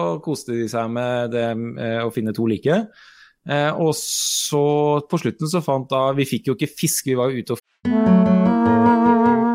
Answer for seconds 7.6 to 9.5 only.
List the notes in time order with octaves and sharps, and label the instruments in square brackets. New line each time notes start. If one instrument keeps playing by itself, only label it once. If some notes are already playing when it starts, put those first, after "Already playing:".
[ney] A3 [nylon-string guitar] B3
[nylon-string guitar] F#3
F#3
[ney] A#3 [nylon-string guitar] E4
[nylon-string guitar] A2
E4
A3
C3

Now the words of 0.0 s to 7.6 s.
koste de seg med det å finne to like. Eh, og så på slutten så fant da Vi fikk jo ikke fisk, vi var jo ute og